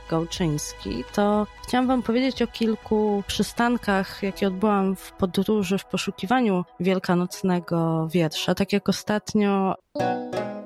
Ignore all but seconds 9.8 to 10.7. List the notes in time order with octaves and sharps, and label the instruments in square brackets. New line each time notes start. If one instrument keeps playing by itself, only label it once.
[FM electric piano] D4
[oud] F#3 [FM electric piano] B3 D#4
[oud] F#3
G#3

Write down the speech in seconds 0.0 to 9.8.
Gałczyński, to chciałam Wam powiedzieć o kilku przystankach, jakie odbyłam w podróży, w poszukiwaniu wielkanocnego wiersza. Tak jak ostatnio,